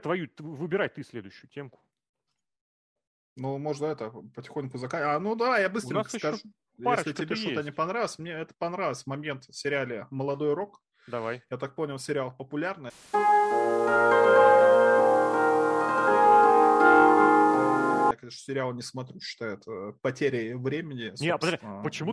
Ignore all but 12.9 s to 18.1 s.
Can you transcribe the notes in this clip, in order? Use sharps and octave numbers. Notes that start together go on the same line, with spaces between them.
G#3 G#4
A#2
A#2 A#4
C5
G#3
C5
A#3
D#3
D#3 A#4
A#3
D#5
C5
A#4
G#3 G#4
D#3
D#3 F4
G#3
C3
G#3